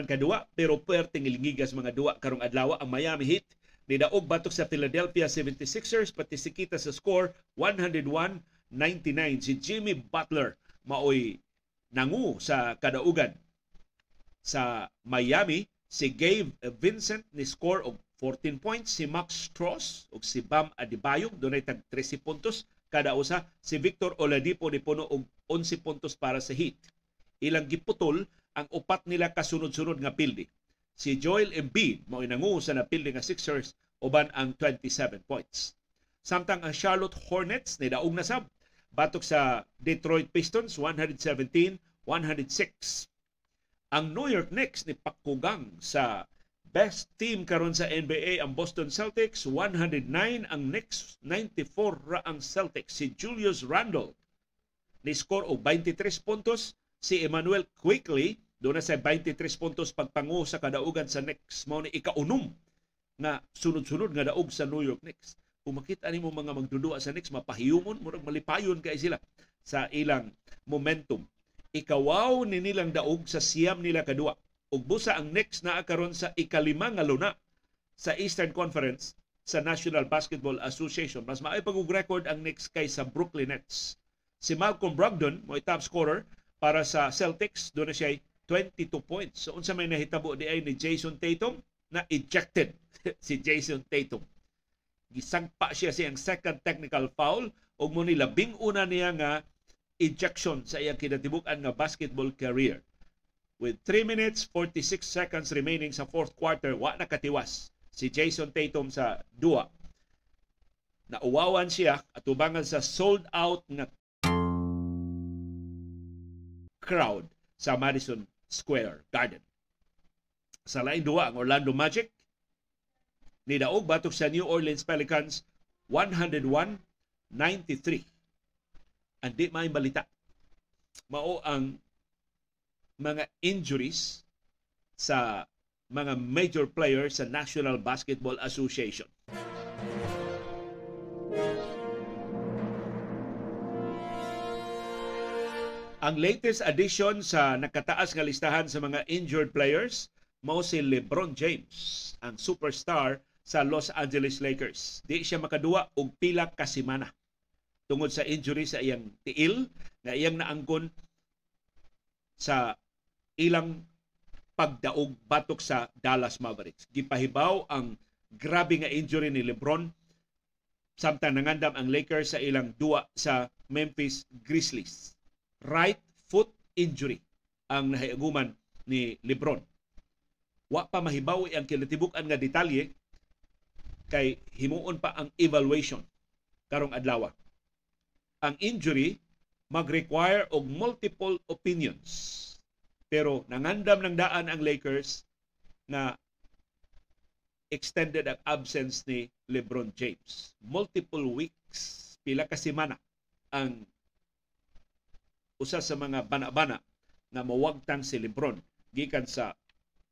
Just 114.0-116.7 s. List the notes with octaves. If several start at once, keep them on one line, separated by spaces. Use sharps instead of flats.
F2 C6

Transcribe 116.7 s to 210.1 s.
crowd sa Madison Square Garden. Sa lain duwa ang Orlando Magic ni daog batok sa New Orleans Pelicans 101-93. Andi may balita. Mao ang mga injuries sa mga major players sa National Basketball Association. Ang latest addition sa nakataas nga listahan sa mga injured players mao si LeBron James, ang superstar sa Los Angeles Lakers. Di siya makaduwa og pila ka semana tungod sa injury sa iyang tiil na iyang naangkon sa ilang pagdaog batok sa Dallas Mavericks. Gipahibaw ang grabe nga injury ni LeBron samtang nangandam ang Lakers sa ilang duwa sa Memphis Grizzlies. Right foot injury ang nahiaguman ni LeBron. Wa pa mahibaw ang kinatibuk-an nga detalye kay himuon pa ang evaluation karong adlaw. Ang injury mag-require og multiple opinions pero nangandam ng daan ang Lakers na extended ang absence ni LeBron James. Multiple weeks, pila ka semana ang usa sa mga bana-bana na mawagtang si LeBron gikan sa